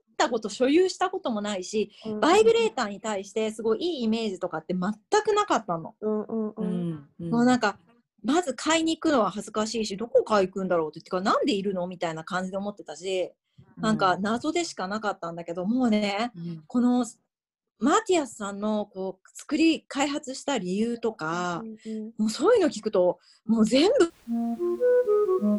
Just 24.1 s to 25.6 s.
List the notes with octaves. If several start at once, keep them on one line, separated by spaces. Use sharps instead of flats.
A#3
F4
B4
G#4
F#4
G#3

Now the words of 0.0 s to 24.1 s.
たこと所有したこともないしバイブレーターに対してすごいいいイメージとかって全くなかったの。うん。うん、うん。もうなんかまず買いに行くのは恥ずかしいしどこ買いに行くんだろうって言ってかなんでいるのみたいな感じで思ってたしなんか謎でしかなかったんだけどもうねうん。このマティアスさんのこう作り開発した理由とかうんもうそういうの聞くともう全